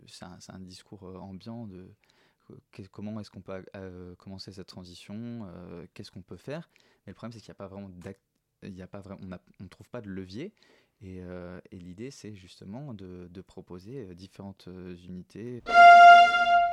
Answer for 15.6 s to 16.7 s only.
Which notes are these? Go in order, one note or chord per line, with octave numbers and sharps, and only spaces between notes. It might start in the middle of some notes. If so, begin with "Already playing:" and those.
F5